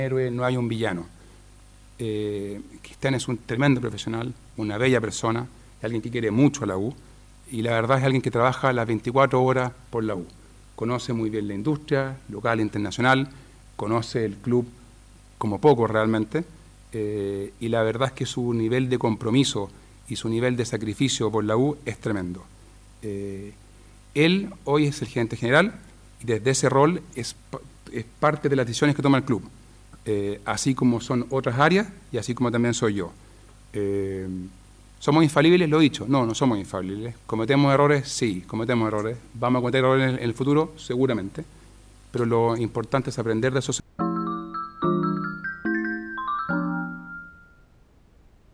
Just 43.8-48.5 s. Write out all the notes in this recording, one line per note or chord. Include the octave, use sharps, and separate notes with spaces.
F3 A3 E4 E6
E6
D6
E6
E3 G3 D4 F4 D6
E6
E6
F6
G6
A3 E4 G6
A6
G6
C6
D6
E6
F3 B3 D4 F6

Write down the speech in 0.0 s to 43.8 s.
héroe, no hay un villano. Eh, Cristian es un tremendo profesional, una bella persona, alguien que quiere mucho a la U y la verdad es alguien que trabaja las 24 horas por la U. Conoce muy bien la industria, local e internacional, conoce el club como poco realmente eh, y la verdad es que su nivel de compromiso y su nivel de sacrificio por la U es tremendo. Eh, él hoy es el gerente general y desde ese rol es, es parte de las decisiones que toma el club, eh, así como son otras áreas y así como también soy yo. Eh, ¿Somos infalibles? Lo he dicho. No, no somos infalibles. ¿Cometemos errores? Sí, cometemos errores. ¿Vamos a cometer errores en el, futuro? Seguramente. Pero lo importante es aprender de esos